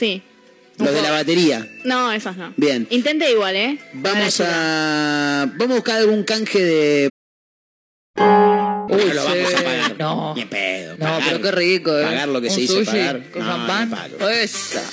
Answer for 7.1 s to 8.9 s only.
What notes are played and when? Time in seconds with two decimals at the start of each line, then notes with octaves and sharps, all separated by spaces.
8.18 G3 G#3 G#4 C5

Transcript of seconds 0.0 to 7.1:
Sí. Los de la batería. No, esos no. Bien. Intenté igual, ¿eh? Vamos a. Vamos a buscar algún canje de.